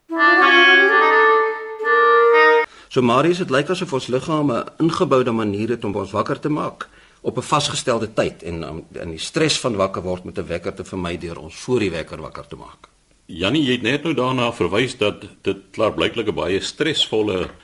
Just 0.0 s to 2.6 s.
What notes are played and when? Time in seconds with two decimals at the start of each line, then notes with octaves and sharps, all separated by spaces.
0.10 E4
0.18 D4
0.25 F4
0.36 F#4
0.41 C#4 F4
0.53 F4
0.65 F#4
0.77 G4
0.89 D4 A4
1.00 D#4
1.11 D4
1.79 A4
1.84 D4 A#4
2.33 D#4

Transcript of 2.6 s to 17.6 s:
So Marius, dit lyk asof ons liggame 'n ingeboude manier het om ons wakker te maak op 'n vasgestelde tyd en in die stres van wakker word met 'n wekker te vermy deur ons voor die wekker wakker te maak. Jannie, jy het net nou daarna verwys dat dit klaarblijklik 'n baie stresvolle